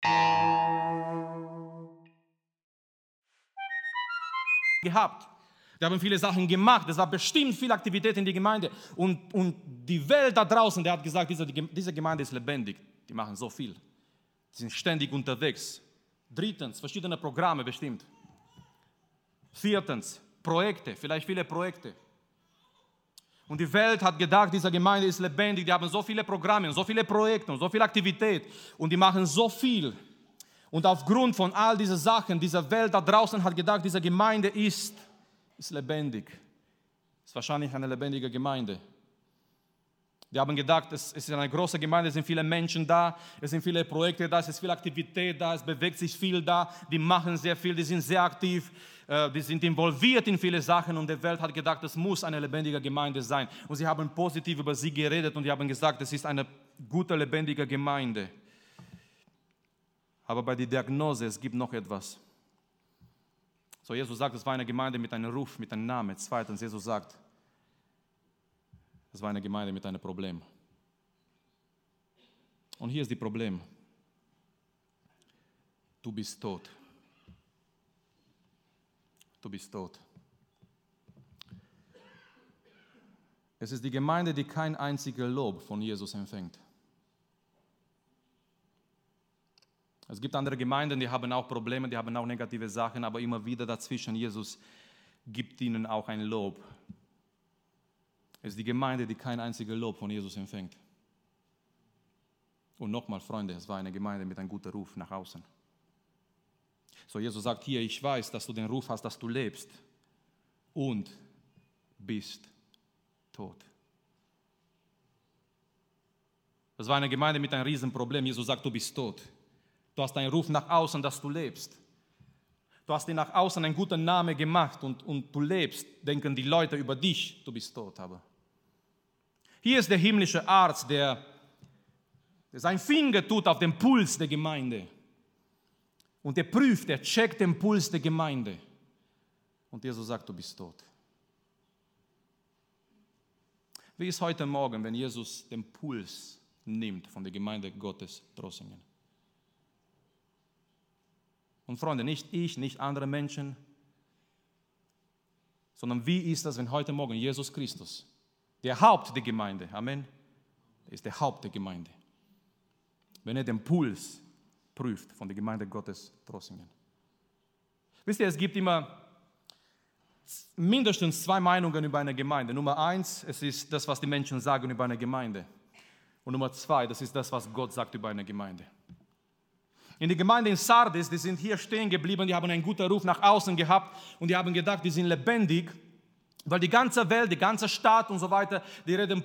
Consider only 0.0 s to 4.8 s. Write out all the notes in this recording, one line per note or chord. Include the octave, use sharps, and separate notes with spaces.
E3 G#5 A#5
G5
A#6
A#6
B5
F6
E6
C6
D#7
C7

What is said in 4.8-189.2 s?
gehabt. Die haben viele Sachen gemacht. Es war bestimmt viel Aktivität in der Gemeinde. Und, und die Welt da draußen, der hat gesagt, diese, diese Gemeinde ist lebendig. Die machen so viel. Die sind ständig unterwegs. Drittens, verschiedene Programme bestimmt. Viertens, Projekte, vielleicht viele Projekte. Und die Welt hat gedacht, diese Gemeinde ist lebendig. Die haben so viele Programme, so viele Projekte und so viel Aktivität. Und die machen so viel. Und aufgrund von all diesen Sachen, dieser Welt da draußen hat gedacht, diese Gemeinde ist, ist lebendig. Ist wahrscheinlich eine lebendige Gemeinde. Die haben gedacht, es ist eine große Gemeinde, es sind viele Menschen da, es sind viele Projekte da, es ist viel Aktivität da, es bewegt sich viel da, die machen sehr viel, die sind sehr aktiv, äh, die sind involviert in viele Sachen und die Welt hat gedacht, es muss eine lebendige Gemeinde sein. Und sie haben positiv über sie geredet und die haben gesagt, es ist eine gute, lebendige Gemeinde. Aber bei der Diagnose, es gibt noch etwas. So, Jesus sagt, es war eine Gemeinde mit einem Ruf, mit einem Namen. Zweitens, Jesus sagt, es war eine Gemeinde mit einem Problem. Und hier ist das Problem. Du bist tot. Du bist tot. Es ist die Gemeinde, die kein einziger Lob von Jesus empfängt. Es gibt andere Gemeinden, die haben auch Probleme, die haben auch negative Sachen, aber immer wieder dazwischen, Jesus gibt ihnen auch ein Lob. Es ist die Gemeinde, die kein einziges Lob von Jesus empfängt. Und nochmal, Freunde, es war eine Gemeinde mit einem guten Ruf nach außen. So, Jesus sagt hier, ich weiß, dass du den Ruf hast, dass du lebst und bist tot. Das war eine Gemeinde mit einem Riesenproblem. Jesus sagt, du bist tot. Du hast einen Ruf nach außen, dass du lebst. Du hast dir nach außen einen guten Namen gemacht und, und du lebst, denken die Leute über dich, du bist tot. Aber hier ist der himmlische Arzt, der, der sein Finger tut auf den Puls der Gemeinde. Und er prüft, er checkt den Puls der Gemeinde. Und Jesus sagt, du bist tot. Wie ist heute Morgen, wenn Jesus den Puls nimmt von der Gemeinde Gottes Trossingen? Und Freunde, nicht ich, nicht andere Menschen, sondern wie ist das, wenn heute Morgen Jesus Christus, der Haupt der Gemeinde, Amen, ist der Haupt der Gemeinde, wenn er den Puls prüft von der Gemeinde Gottes Trossingen. Wisst ihr, es gibt immer mindestens zwei Meinungen über eine Gemeinde. Nummer eins, es ist das, was die Menschen sagen über eine Gemeinde. Und Nummer zwei, das ist das, was Gott sagt über eine Gemeinde. In der Gemeinde in Sardis, die sind hier stehen geblieben, die haben einen guten Ruf nach außen gehabt und die haben gedacht, die sind lebendig, weil die ganze Welt, die ganze Stadt und so weiter, die reden